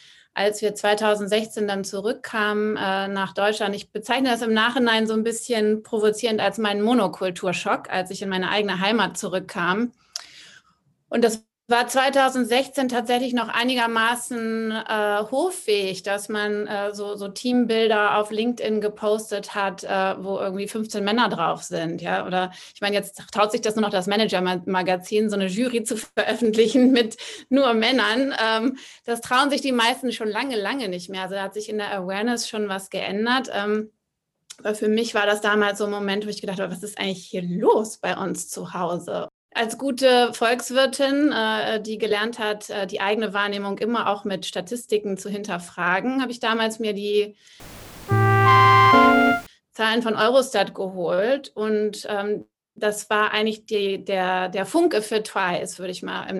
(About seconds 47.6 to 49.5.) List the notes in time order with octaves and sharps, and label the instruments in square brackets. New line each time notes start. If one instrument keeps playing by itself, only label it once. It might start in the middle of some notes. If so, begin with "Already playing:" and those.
[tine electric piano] A2 [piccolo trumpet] G4
[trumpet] C6
[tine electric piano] B3 C#4 A4 [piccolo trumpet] F5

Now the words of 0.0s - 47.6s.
als wir 2016 dann zurückkamen äh, nach Deutschland, ich bezeichne das im Nachhinein so ein bisschen provozierend als meinen Monokulturschock, als ich in meine eigene Heimat zurückkam. Und das war 2016 tatsächlich noch einigermaßen äh, hoffähig, dass man äh, so, so Teambilder auf LinkedIn gepostet hat, äh, wo irgendwie 15 Männer drauf sind. Ja, oder ich meine, jetzt traut sich das nur noch das Manager-Magazin, so eine Jury zu veröffentlichen mit nur Männern. Ähm, das trauen sich die meisten schon lange, lange nicht mehr. Also da hat sich in der Awareness schon was geändert. Ähm, aber für mich war das damals so ein Moment, wo ich gedacht habe, was ist eigentlich hier los bei uns zu Hause? Als gute Volkswirtin, äh, die gelernt hat, äh, die eigene Wahrnehmung immer auch mit Statistiken zu hinterfragen, habe ich damals mir die